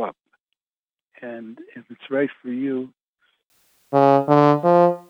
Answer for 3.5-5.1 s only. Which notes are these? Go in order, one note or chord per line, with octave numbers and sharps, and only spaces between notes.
C#3
D3
F3